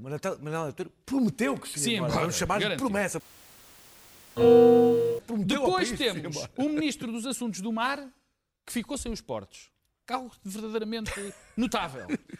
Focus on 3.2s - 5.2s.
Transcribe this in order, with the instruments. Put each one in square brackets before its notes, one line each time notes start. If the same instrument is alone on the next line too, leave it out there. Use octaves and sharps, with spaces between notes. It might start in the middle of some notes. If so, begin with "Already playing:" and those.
[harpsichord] A#2 E3 A#3 [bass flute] B3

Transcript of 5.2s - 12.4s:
Prometeu Depois temos um ministro dos Assuntos do Mar que ficou sem os portos. Algo verdadeiramente notável.